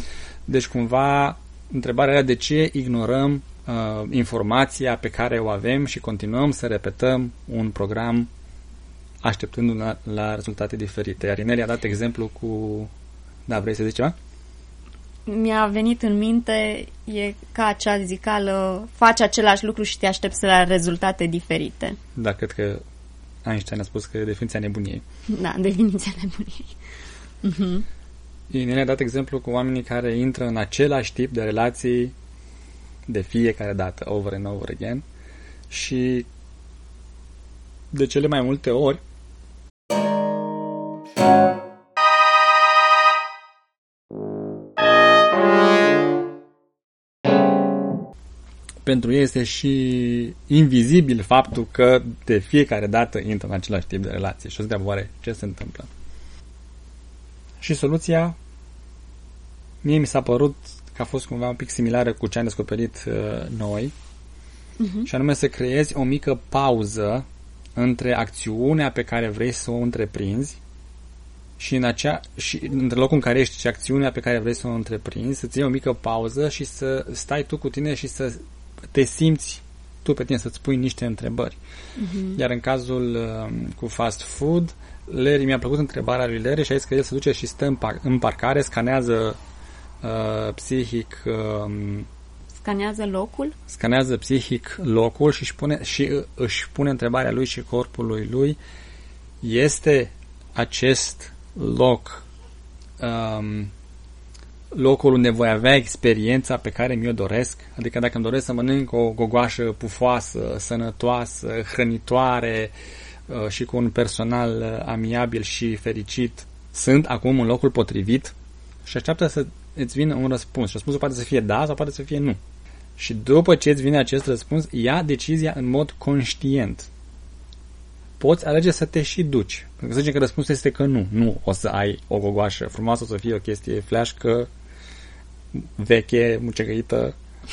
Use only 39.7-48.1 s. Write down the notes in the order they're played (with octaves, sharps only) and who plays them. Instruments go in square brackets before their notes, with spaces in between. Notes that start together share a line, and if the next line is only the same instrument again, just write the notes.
[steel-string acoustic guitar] D#3 G#3 A#4 D5
G#2 D#3 F#3 G#3 C#4 F#5
[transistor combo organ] D#5 G5 A#5 B5 D#6
[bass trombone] G#1
[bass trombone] A#1 [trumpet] D#5 [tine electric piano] A5 G#6
[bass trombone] G3 [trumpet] G#3 [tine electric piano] F4 C#5
[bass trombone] D3
[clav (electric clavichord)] C#3 G3 A3 B3 C4 B4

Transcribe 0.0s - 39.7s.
Deci, cumva, întrebarea era de ce ignorăm uh, informația pe care o avem și continuăm să repetăm un program așteptându-ne la, la rezultate diferite. Iar Ineli a dat exemplu cu... Da, vrei să zici ceva? Mi-a venit în minte, e ca acea zicală, faci același lucru și te aștepți la rezultate diferite. Da, cred că Einstein a spus că e definiția nebuniei. Da, definiția nebuniei. Mhm. Ineli a dat exemplu cu oamenii care intră în același tip de relații de fiecare dată, over and over again, și de cele mai multe ori